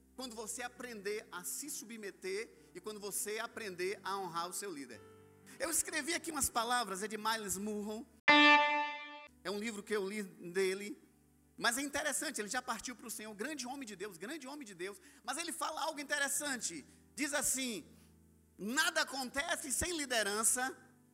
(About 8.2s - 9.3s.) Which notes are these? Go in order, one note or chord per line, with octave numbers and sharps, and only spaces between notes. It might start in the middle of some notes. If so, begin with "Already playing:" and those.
D4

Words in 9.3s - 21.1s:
é um livro que eu li dele, mas é interessante, ele já partiu para o Senhor, grande homem de Deus, grande homem de Deus, mas ele fala algo interessante, diz assim: Nada acontece sem liderança,